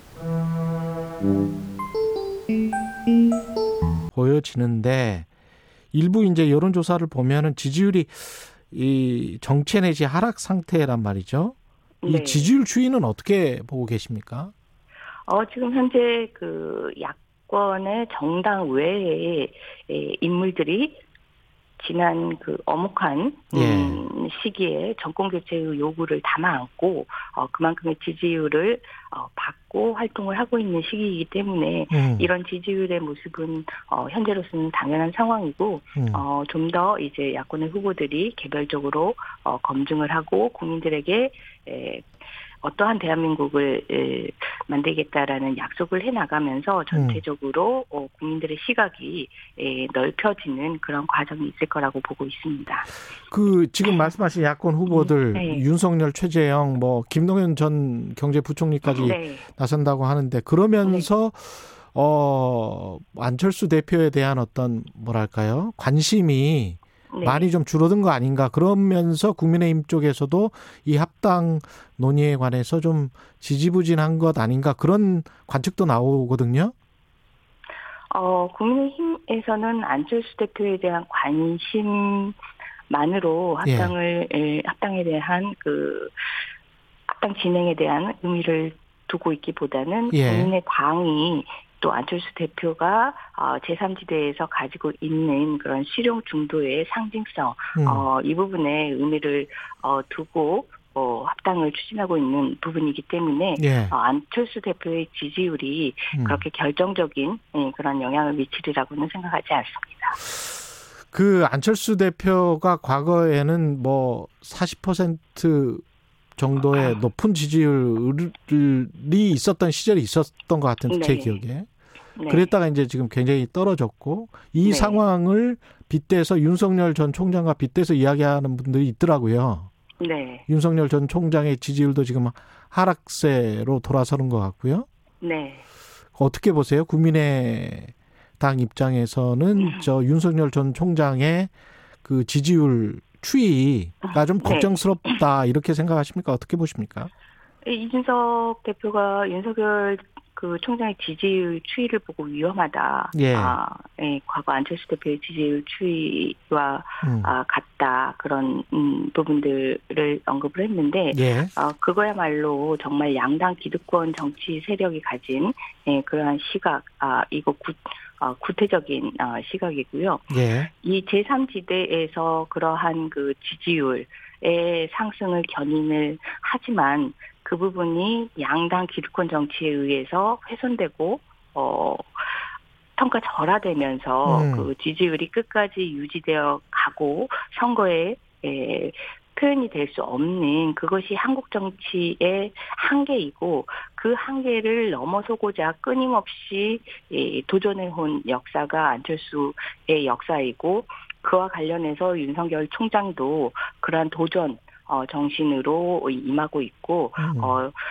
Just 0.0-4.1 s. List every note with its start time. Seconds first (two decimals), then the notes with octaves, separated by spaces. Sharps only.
0.15 E3
1.22 G2
1.79 C6
1.95 A4
2.16 G4
2.49 A3
2.73 G5
3.07 A#3
3.32 E5
3.56 A4
3.82 E2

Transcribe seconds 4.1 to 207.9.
보여지는데 일부 이제 여론 조사를 보면은 지지율이 이 정체 내지 하락 상태란 말이죠. 이 네. 지지율 추이는 어떻게 보고 계십니까? 어, 지금 현재 그 야권의 정당 외의 에, 인물들이 지난 그 엄혹한 음, 시기에 정권 교체의 요구를 담아 안고 어, 그만큼의 지지율을 어, 받고 활동을 하고 있는 시기이기 때문에 음, 이런 지지율의 모습은 어, 현재로서는 당연한 상황이고 음. 어, 좀더 이제 야권의 후보들이 개별적으로 어, 검증을 하고 국민들에게 에, 어떠한 대한민국을 에, 만들겠다라는 약속을 해 나가면서 전체적으로 어, 국민들의 시각이 에, 넓혀지는 그런 과정이 있을 거라고 보고 있습니다. 그 지금 말씀하신 야권 후보들 네. 윤석열, 최재형, 뭐 김동연 전 경제부총리까지 네, 나선다고 하는데 그러면서 어 안철수 대표에 대한 어떤 뭐랄까요 관심이 네. 많이 좀 줄어든 거 아닌가 그러면서 국민의힘 쪽에서도 이 합당 논의에 관해서 좀 지지부진한 것 아닌가 그런 관측도 나오거든요. 어, 국민의힘에서는 안철수 대표에 대한 관심만으로 예. 합당을, 에, 합당에 대한 그, 합당 진행에 대한 의미를 두고 있기보다는 예. 국민의 당이 또 안철수 대표가 어, 제3지대에서 가지고 있는 그런 실용 중도의 상징성, 음. 어, 이 부분에 의미를 어, 두고 어, 합당을 추진하고 있는 부분이기 때문에 예. 어, 안철수 대표의 지지율이 음. 그렇게 결정적인 예, 그런 영향을 미치리라고는 생각하지 않습니다. 그 안철수 대표가 과거에는 뭐40% 정도의 아. 높은 지지율이 있었던 시절이 있었던 것 같은 제 네. 기억에. 네. 그랬다가 이제 지금 굉장히 떨어졌고 이 네. 상황을 빗대서 윤석열 전 총장과 빗대서 이야기하는 분들이 있더라고요. 네. 윤석열 전 총장의 지지율도 지금 하락세로 돌아서는 것 같고요. 네. 어떻게 보세요? 국민의 당 입장에서는 저 윤석열 전 총장의 그 지지율 추이가 좀 네. 걱정스럽다 이렇게 생각하십니까? 어떻게 보십니까? 이준석 대표가 윤석열 그 총장의 지지율 추이를 보고 위험하다. 예. 아, 예, 과거 안철수 대표의 지지율 추이와 음. 아, 같다 그런 음, 부분들을 언급을 했는데 예. 어, 그거야말로 정말 양당 기득권 정치 세력이 가진 예, 그러한 시각, 아, 이거 구, 어, 구태적인 어, 시각이고요. 예. 이 제3지대에서 그러한 그 지지율의 상승을 견인을 하지만 그 부분이 양당 기득권 정치에 의해서 훼손되고, 어, 평가 절하되면서 음. 그 지지율이 끝까지 유지되어 가고 선거에 에, 표현이 될수 없는 그것이 한국 정치의 한계이고 그 한계를 넘어서고자 끊임없이 이 도전해 온 역사가 안철수의 역사이고 그와 관련해서 윤석열 총장도 그러한 도전 어, 정신으로 임하고 있고 음. 어,